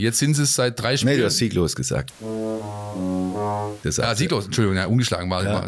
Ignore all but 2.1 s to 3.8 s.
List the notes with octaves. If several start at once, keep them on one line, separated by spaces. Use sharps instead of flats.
A2
G#2
F#2
G#2